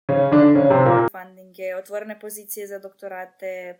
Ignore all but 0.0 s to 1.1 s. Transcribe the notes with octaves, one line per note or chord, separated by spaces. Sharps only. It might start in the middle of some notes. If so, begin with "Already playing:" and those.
C#3 C#4
D3 D4
C#3 C#4
C3 C4
A#2 A#3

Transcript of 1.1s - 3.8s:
fundinge, otvorene pozicije za doktorate,